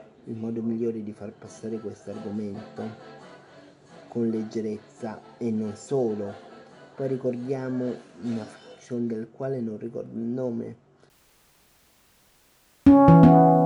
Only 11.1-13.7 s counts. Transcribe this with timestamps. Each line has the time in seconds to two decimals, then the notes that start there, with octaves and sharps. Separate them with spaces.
12.86 C#4
13.08 E3
13.23 B3